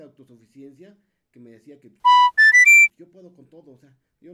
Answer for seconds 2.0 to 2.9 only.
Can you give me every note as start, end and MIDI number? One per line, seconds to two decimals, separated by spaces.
2.05 2.26 83
2.38 2.53 93
2.53 2.63 95
2.66 2.84 98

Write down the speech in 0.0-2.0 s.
autosuficiencia que me decía que